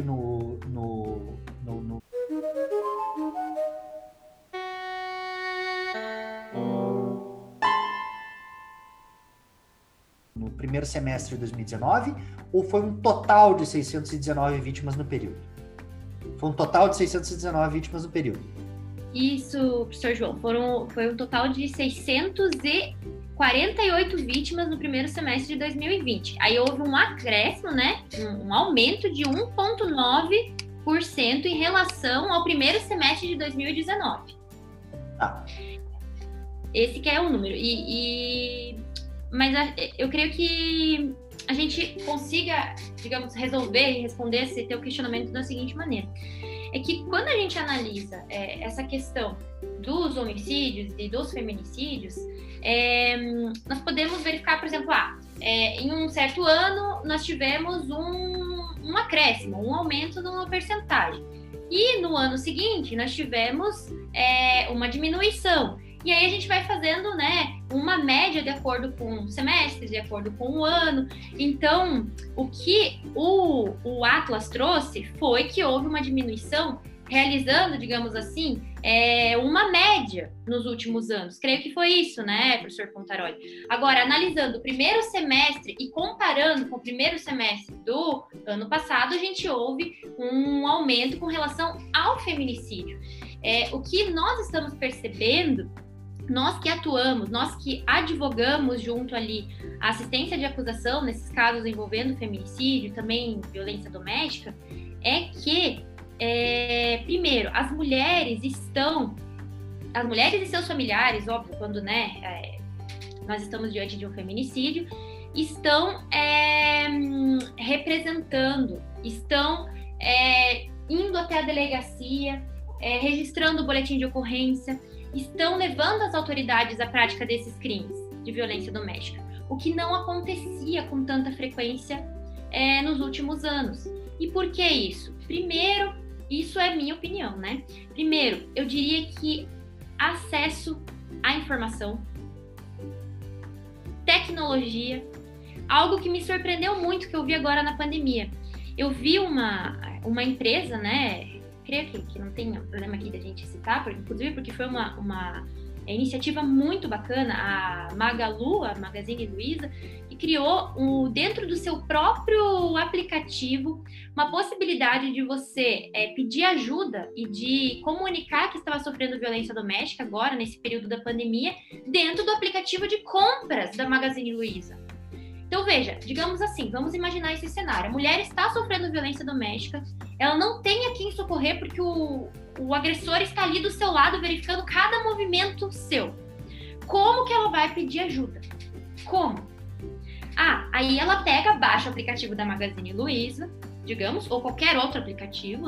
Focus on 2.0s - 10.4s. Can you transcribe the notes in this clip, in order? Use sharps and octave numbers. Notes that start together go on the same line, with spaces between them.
B4
D#4
D#5
C#5
G#4
C6
A5
D#4
F#5
D#5
F#4
A3
B2 G3 A#3
A5 B5 C6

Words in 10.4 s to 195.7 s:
no, primeiro semestre de 2019? Ou foi um total de 619 vítimas no período? Foi um total de 619 vítimas no período. Isso, professor João, foram, foi um total de 648 vítimas no primeiro semestre de 2020. Aí houve um acréscimo, né? Um, um aumento de 1,9% em relação ao primeiro semestre de 2019. Ah. Esse que é o número. E, e... Mas a, eu creio que a gente consiga, digamos, resolver e responder esse teu questionamento da seguinte maneira. É que quando a gente analisa é, essa questão dos homicídios e dos feminicídios, é, nós podemos verificar, por exemplo, ah, é, em um certo ano nós tivemos um, um acréscimo, um aumento numa percentagem. E no ano seguinte nós tivemos é, uma diminuição. E aí a gente vai fazendo, né, uma média de acordo com o semestre, de acordo com o ano. Então, o que o, o Atlas trouxe foi que houve uma diminuição realizando, digamos assim, é, uma média nos últimos anos. Creio que foi isso, né, professor Pontaroli? Agora, analisando o primeiro semestre e comparando com o primeiro semestre do ano passado, a gente houve um aumento com relação ao feminicídio. É, o que nós estamos percebendo nós que atuamos, nós que advogamos junto ali a assistência de acusação nesses casos envolvendo feminicídio, também violência doméstica, é que, é, primeiro, as mulheres estão, as mulheres e seus familiares, óbvio, quando né, é, nós estamos diante de um feminicídio, estão é, representando, estão é, indo até a delegacia, é, registrando o boletim de ocorrência estão levando as autoridades à prática desses crimes de violência doméstica, o que não acontecia com tanta frequência é, nos últimos anos. E por que isso? Primeiro, isso é minha opinião, né? Primeiro, eu diria que acesso à informação, tecnologia, algo que me surpreendeu muito que eu vi agora na pandemia. Eu vi uma, uma empresa, né, creio que, que não tem problema aqui da gente citar, porque, inclusive porque foi uma, uma iniciativa muito bacana, a Magalu, a Magazine Luiza, que criou um, dentro do seu próprio aplicativo uma possibilidade de você é, pedir ajuda e de comunicar que estava sofrendo violência doméstica agora, nesse período da pandemia, dentro do aplicativo de compras da Magazine Luiza. Então, veja, digamos assim, vamos imaginar esse cenário. A mulher está sofrendo violência doméstica, ela não tem a quem socorrer porque o, o agressor está ali do seu lado verificando cada movimento seu. Como que ela vai pedir ajuda? Como? Ah, aí ela pega, baixa o aplicativo da Magazine Luiza, digamos, ou qualquer outro aplicativo,